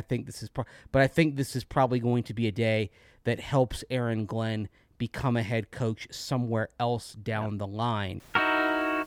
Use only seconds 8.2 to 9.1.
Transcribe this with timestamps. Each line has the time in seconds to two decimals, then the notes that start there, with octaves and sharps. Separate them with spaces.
8.35 D#4 E4 F#4 A#4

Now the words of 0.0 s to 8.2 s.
think this is, pro- but I think this is probably going to be a day that helps Aaron Glenn become a head coach somewhere else down the line.